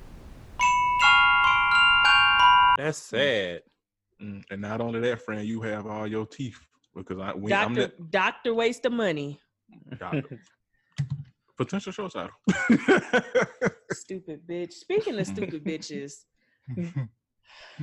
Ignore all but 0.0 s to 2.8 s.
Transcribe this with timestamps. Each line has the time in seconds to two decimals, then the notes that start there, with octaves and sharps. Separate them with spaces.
0.60 B5 C#7 E7
1.00 G#5 C#6 F6 C7 E7 F7
1.44 C6 D7
1.71 F6 F7
2.05 G#5 C#6 F#6 G6 D7 F7
2.39 B5